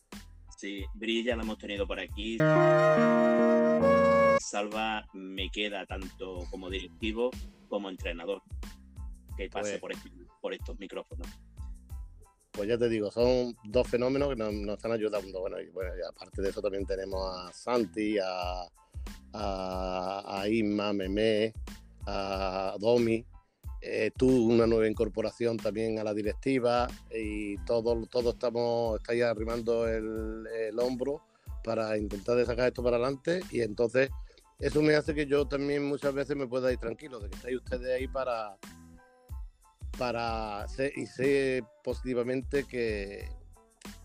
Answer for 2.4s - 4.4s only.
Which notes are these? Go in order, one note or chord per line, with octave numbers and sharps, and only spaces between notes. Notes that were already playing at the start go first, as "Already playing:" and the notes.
Already playing: D#3 D#5
F4
A#3
A#3
F2 C#5